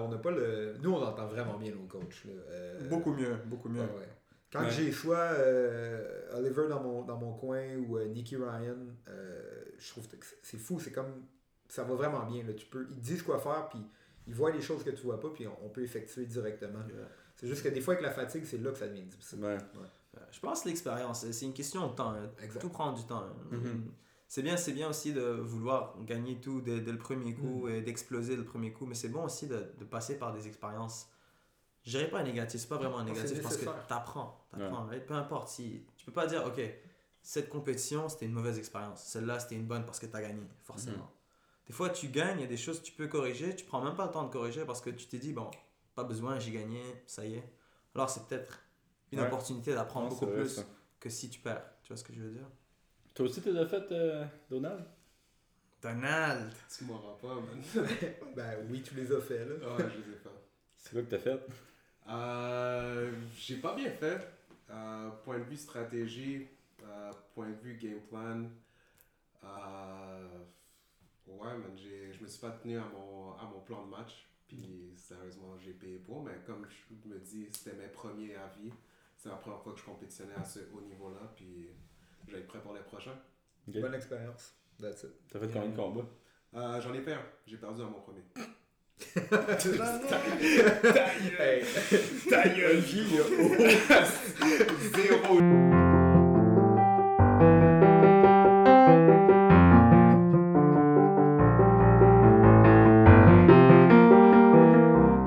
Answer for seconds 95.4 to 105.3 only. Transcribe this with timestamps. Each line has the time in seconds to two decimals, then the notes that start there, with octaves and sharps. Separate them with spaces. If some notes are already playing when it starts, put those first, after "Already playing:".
Already playing: F3
95.51 C3
95.71 F2
95.93 C3
96.14 F3
96.34 A2
96.56 G3
96.77 G4
96.98 G4
97.19 G1
97.40 E3
97.61 E3
97.82 G3
98.03 G3
98.23 G3
98.45 G3
98.66 C4
98.87 E3
99.08 G3
99.29 G3
99.50 F2
99.71 A#2
99.91 F3
100.13 F3
100.33 F3
100.55 D3
100.76 D3
100.96 G3
101.17 D3
101.39 A#1
101.59 G3
101.80 A#1
102.01 G3
102.23 A2
102.43 A1
102.64 A2
102.85 A2
103.06 G1
103.27 F3
103.48 C3
103.69 F3
103.90 A#3
104.11 G3
104.32 A#3
104.53 E3
104.73 A#3
104.95 C2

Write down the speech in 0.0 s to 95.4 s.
On n'a pas le... Nous, on entend vraiment bien nos coachs. Là. Euh, Beaucoup mieux, beaucoup mieux. Ouais, ouais. Quand Ouais. j'ai soit euh, Oliver dans mon, dans mon coin ou euh, Nicky Ryan, euh, je trouve que c'est- fou. C'est comme. Ça va vraiment bien. Là. Tu peux, ils te disent quoi faire, puis ils voient les choses que tu vois pas, puis on, on peut effectuer directement. C'est juste que des fois, avec la fatigue, c'est là que ça devient difficile. Ouais. Euh, Je pense que l'expérience, c'est une question de temps. hein. Tout prend du temps. hein. Mhm. C'est bien, c'est bien aussi de vouloir gagner tout dès, dès le premier Mm. coup et d'exploser le premier coup, mais c'est bon aussi de, de passer par des expériences. Je dirais pas négatif, c'est pas vraiment négatif parce que t'apprends, t'apprends. right? Peu importe si tu peux pas dire ok cette compétition c'était une mauvaise expérience, celle-là c'était une bonne parce que t'as gagné forcément. Mm. Des fois tu gagnes, il y a des choses que tu peux corriger, tu prends même pas le temps de corriger parce que tu t'es dit bon pas besoin, j'ai gagné, ça y est. Alors c'est peut-être une Ouais. opportunité d'apprendre beaucoup vrai, plus ça. que si tu perds. Tu vois ce que je veux dire? Toi aussi, t'es de fait, euh, Donald? Donald! Tu m'auras pas, man. Ben oui, tu les as fait. Là. Ouais, je les ai fait. C'est quoi que t'as fait? Euh, j'ai pas bien fait. Euh, point de vue stratégie, euh, point de vue game plan. Euh, ouais, man, j'ai- je me suis pas tenu à mon, à mon plan de match. Puis sérieusement, j'ai payé pour. Mais comme je me dis, c'était mes premiers avis. C'est la première fois que je compétitionnais à ce haut niveau-là. Puis je vais être prêt pour les prochains. Ok. Bonne expérience. That's it. T'as fait combien de combats? Euh, J'en ai fait un. J'ai perdu à mon premier. Hey, Ta gueule, vie, Zéro